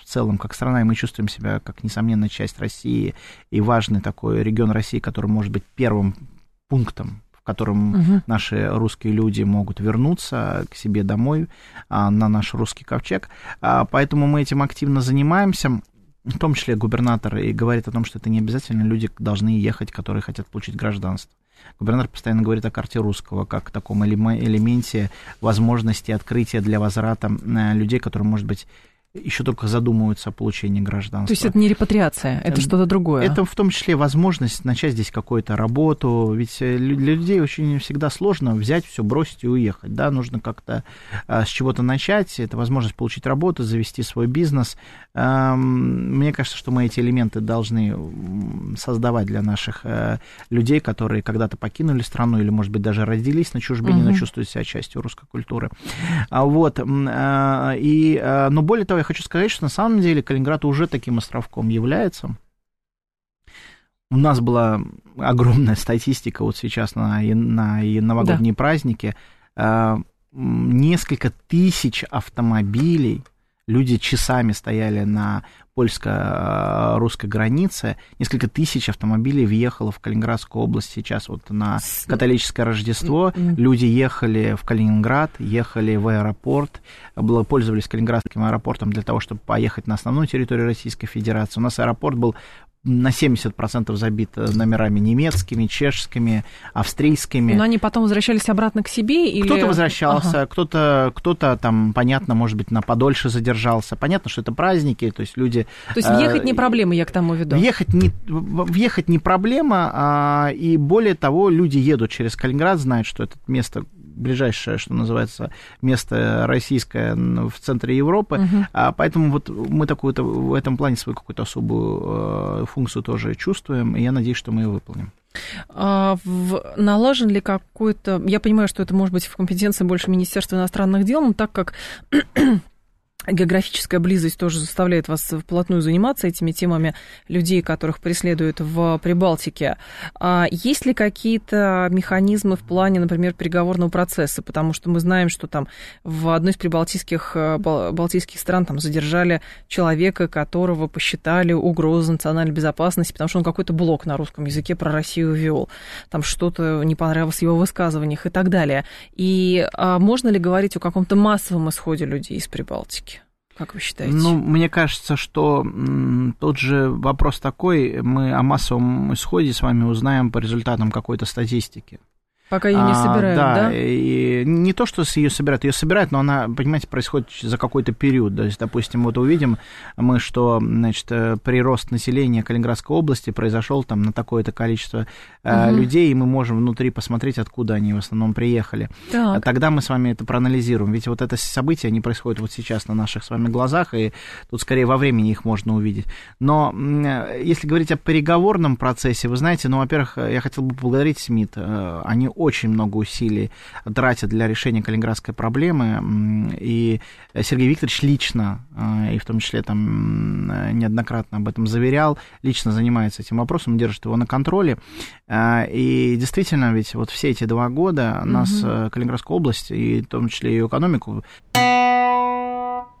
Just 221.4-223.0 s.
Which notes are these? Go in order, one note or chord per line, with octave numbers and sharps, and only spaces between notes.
B3